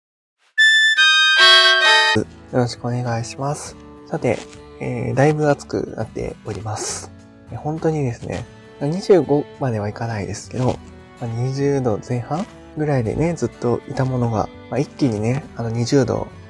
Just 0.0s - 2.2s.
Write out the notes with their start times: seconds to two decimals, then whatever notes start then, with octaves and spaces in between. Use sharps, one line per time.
0.58 A6
0.97 D#6 G6
1.38 F#4 E5
1.80 A4 D#5